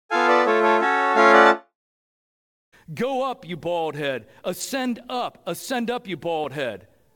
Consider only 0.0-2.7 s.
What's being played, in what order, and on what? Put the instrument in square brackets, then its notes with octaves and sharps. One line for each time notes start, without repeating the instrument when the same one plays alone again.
[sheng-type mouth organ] B3 F4 A4 F5 G#5
B4 D5
A3 F4 A4 C#5
A4 C#5
C#4 F#4 A4 C#5
A3 C#4 F4 C#5 F5
D5 F#5
A5